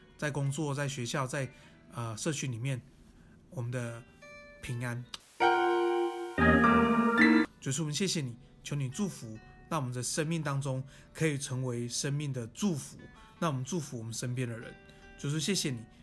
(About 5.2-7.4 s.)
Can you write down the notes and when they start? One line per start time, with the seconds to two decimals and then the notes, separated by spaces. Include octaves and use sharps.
5.40 F4 A#4 F#5 G5
6.38 E2 A#3 C#4 G4 D#5 G#5
6.64 G#3 A3 A#4 D6
7.18 A#3 C#4 D#4 E4 A6 B6